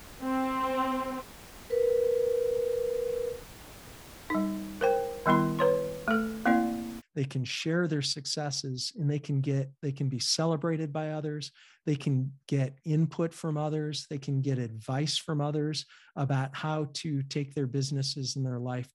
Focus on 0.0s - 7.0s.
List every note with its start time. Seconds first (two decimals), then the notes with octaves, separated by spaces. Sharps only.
0.22 C4
1.70 A#4 B4
4.30 G3 D#4
4.81 A#4 C5 G5
5.26 D#3 G3 B3 E4 B5
5.59 B4 C#5 C6
6.08 A3 A4
6.46 A#3 C4 E4 D5